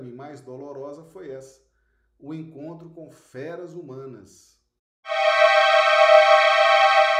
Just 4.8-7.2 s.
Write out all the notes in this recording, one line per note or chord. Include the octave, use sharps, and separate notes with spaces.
D#5 E5 G5 C#6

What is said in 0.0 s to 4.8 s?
mim mais dolorosa foi essa: o encontro com feras humanas